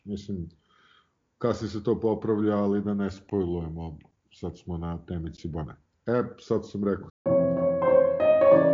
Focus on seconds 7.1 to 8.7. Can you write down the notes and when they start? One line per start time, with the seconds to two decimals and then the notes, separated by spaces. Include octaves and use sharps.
7.26 F2 C3 E3 C#5
7.57 C#5
7.82 C5
7.88 C#5
8.20 D#5
8.41 C#5
8.51 C#3 E3 D5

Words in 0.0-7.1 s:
Mislim, kasnije se to popravlja, ali da ne spojlujemo, sad smo na temici Bone. E, sad sam rekao,